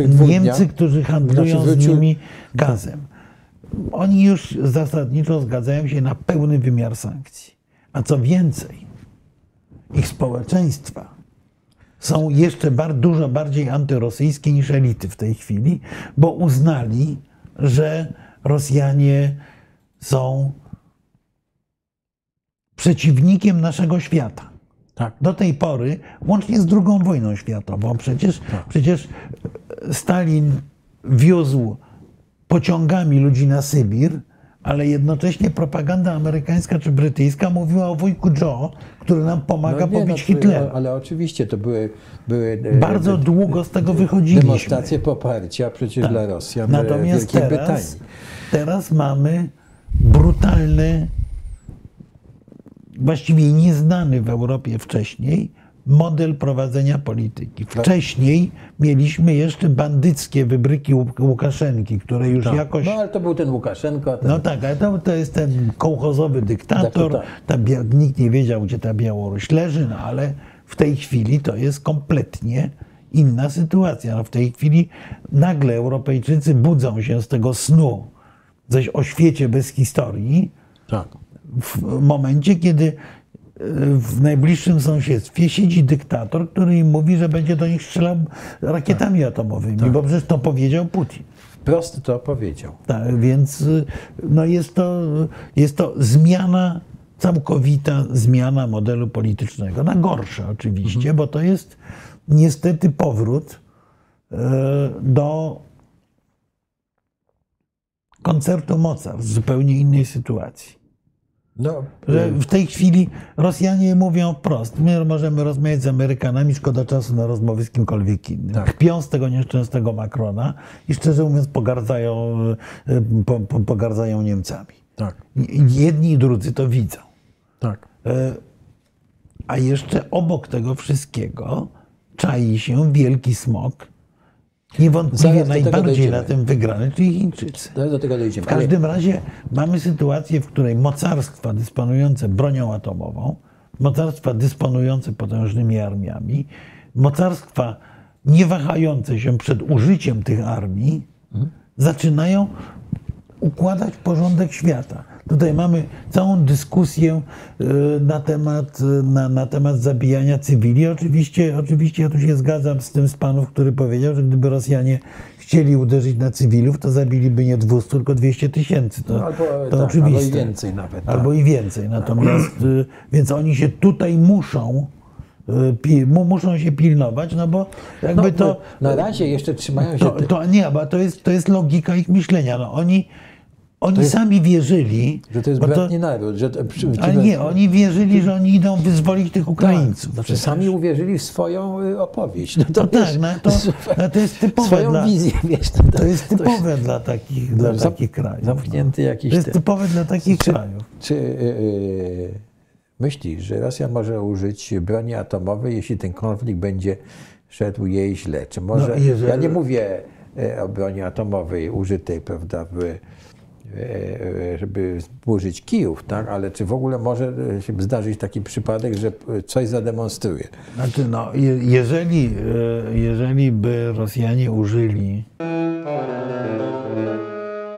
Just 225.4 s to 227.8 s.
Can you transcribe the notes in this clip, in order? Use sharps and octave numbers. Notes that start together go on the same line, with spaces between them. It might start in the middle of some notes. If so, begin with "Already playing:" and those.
Already playing: E3
D3
C3
B2
C3
B2
A2
C3
C3
A2
A2
G#3